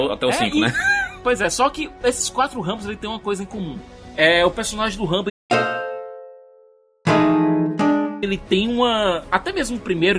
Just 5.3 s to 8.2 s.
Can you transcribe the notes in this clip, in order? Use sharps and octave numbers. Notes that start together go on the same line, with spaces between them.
A4 C5 D#5 F5
E3 F3 G#3 A3 D#4
G#3 D4